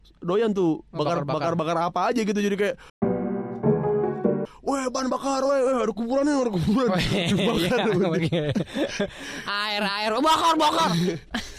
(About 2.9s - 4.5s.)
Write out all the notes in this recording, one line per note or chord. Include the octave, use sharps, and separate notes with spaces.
C2 A#2 F#3 B3 G4
D2 C#3 E3 G#3 A4
G#4
F#4
D3 G3 A#3 F#4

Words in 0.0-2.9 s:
doyan tuh bakar Bakar-bakar. bakar bakar apa aja gitu jadi kayak